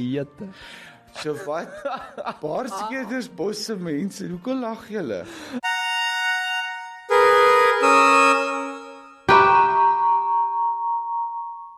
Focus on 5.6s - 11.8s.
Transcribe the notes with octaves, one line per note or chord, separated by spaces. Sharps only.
F#5 A#5
G#4 A#4 B4
C#4 A#4 D#6 E6
G4 B4 E5 A#5 C#6